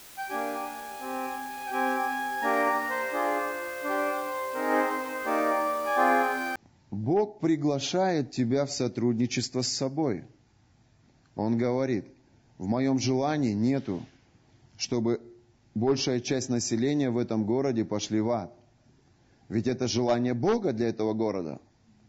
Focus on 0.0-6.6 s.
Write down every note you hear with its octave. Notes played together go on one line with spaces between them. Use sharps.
G5
A#3 D4 G4 G#5
C4 G4
G5
C4 G4 G#5
A#3 D4 G4 A#5
A#5
C5
D4 F4 G#4
D4 G4
C4 D#4 G#4 A#4
C5
C5
C5
A#3 D#4 G4 D5
G#5
C4 F4 G#4 G5